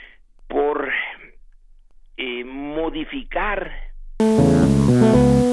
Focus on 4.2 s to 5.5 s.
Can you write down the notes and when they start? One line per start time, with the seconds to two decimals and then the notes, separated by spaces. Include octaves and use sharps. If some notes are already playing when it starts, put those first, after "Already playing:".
Already playing: A3
4.38 E2 C#3
4.62 C#2
4.88 B2
5.01 A3
5.13 C#2 B3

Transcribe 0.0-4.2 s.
por eh, modificar